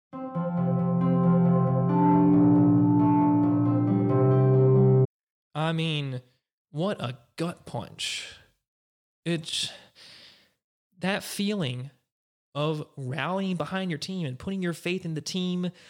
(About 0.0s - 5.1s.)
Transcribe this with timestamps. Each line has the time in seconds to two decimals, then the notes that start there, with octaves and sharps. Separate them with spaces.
0.13 C4
0.35 F3
0.57 C3
0.79 C3
1.01 C4
1.23 F3
1.45 C3
1.67 C3
1.89 D4
2.11 A3
2.33 A#2
2.55 A#2
2.77 D4
2.99 A3
3.21 A#2
3.43 A#2
3.65 C4
3.87 G3
4.09 C3
4.31 G4
4.53 C4
4.75 G3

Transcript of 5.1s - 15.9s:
I mean, what a gut punch. It's that feeling of rallying behind your team and putting your faith in the team,